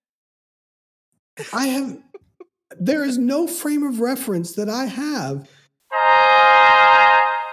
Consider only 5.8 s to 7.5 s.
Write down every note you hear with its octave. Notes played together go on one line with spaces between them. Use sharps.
C5 D#5 F5 G#5 A#5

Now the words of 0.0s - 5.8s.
I have, there is no frame of reference that I have